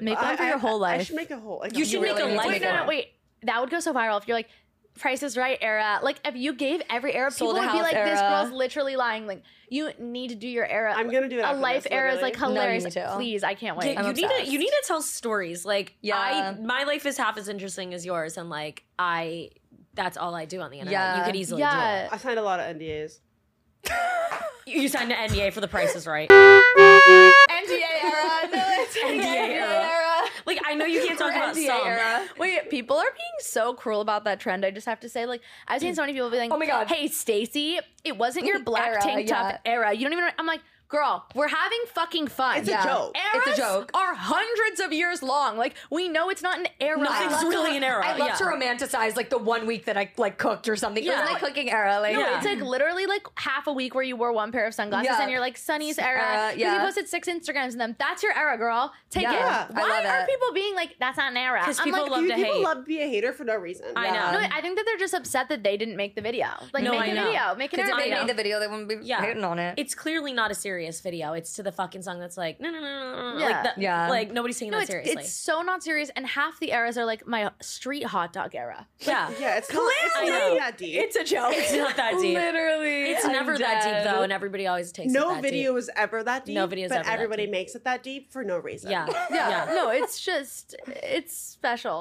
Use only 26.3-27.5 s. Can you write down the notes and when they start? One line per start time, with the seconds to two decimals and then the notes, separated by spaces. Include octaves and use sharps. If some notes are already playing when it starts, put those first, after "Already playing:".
Already playing: G4 B4
26.76 G4 C#5
27.07 F#4